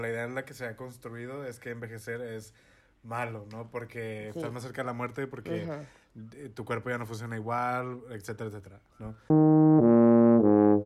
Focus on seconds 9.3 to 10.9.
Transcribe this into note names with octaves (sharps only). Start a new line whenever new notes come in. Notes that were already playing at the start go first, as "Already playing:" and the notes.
Already playing: D#3
A#2
G#2